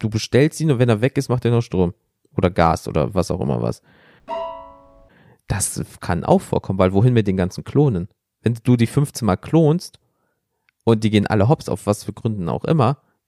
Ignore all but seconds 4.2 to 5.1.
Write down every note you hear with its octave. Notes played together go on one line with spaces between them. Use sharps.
C#4 E5 A#5 B5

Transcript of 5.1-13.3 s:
Das kann auch vorkommen, weil wohin mit den ganzen Klonen? Wenn du die 15 mal klonst und die gehen alle hops auf was für Gründen auch immer,